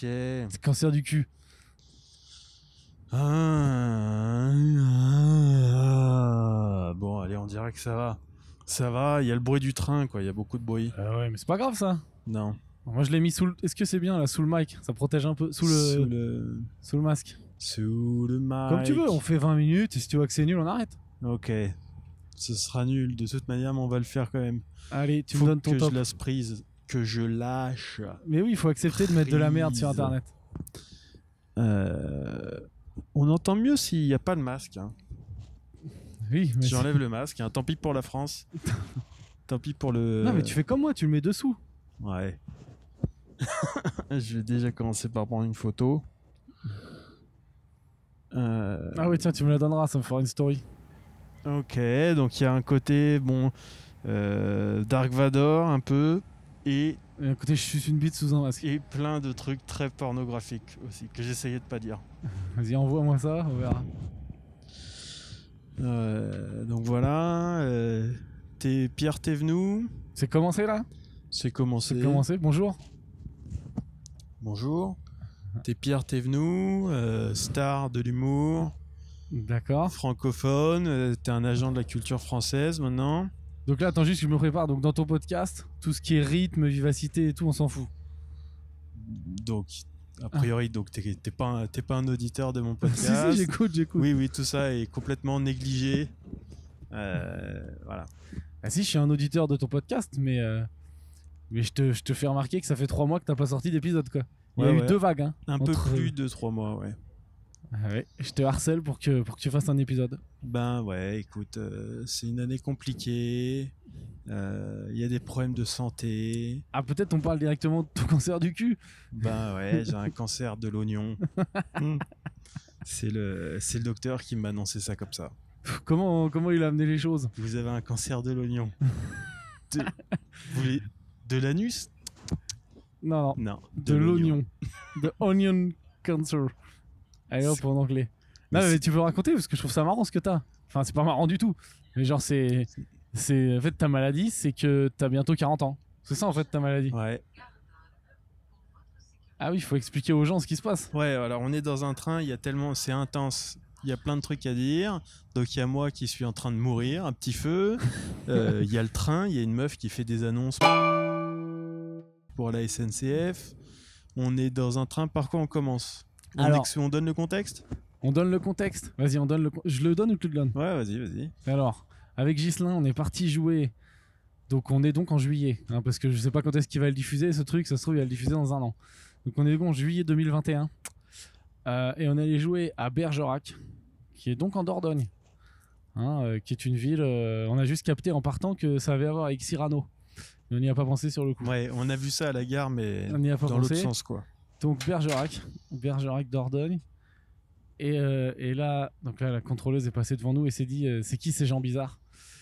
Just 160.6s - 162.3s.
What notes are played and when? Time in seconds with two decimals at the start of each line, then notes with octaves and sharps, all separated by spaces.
160.61 E3 D5 G#5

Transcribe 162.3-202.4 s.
pour la SNCF. On est dans un train. Par quoi on commence? On, Alors- ex- on donne le contexte? On donne le contexte. Vas-y, on donne le. Je le donne ou tu le donnes Ouais, vas-y, vas-y. Alors, avec Gislin, on est parti jouer. Donc, on est donc en juillet. hein, parce que je sais pas quand est-ce qu'il va le diffuser, ce truc. Ça se trouve, il va le diffuser dans un an. Donc, on est donc en juillet 2021. Euh, et on allait jouer à Bergerac, qui est donc en Dordogne. Hein, euh, qui est une ville. euh, on a juste capté en partant que ça avait à voir avec Cyrano. Mais on n'y a pas pensé sur le coup. Ouais, on a vu ça à la gare, mais On n'y a pas dans l'autre sens, quoi. Donc Bergerac, Bergerac Dordogne. Et, euh, et là, donc là, la contrôleuse est passée devant nous et s'est dit euh, c'est qui ces gens bizarres